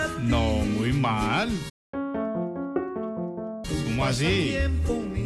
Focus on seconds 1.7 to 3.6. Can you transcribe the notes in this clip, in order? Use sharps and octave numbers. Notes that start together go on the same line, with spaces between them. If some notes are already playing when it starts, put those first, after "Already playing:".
C#4
A3
F3
C#4
F#4
A3
F3
A3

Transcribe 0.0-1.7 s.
No, muy mal.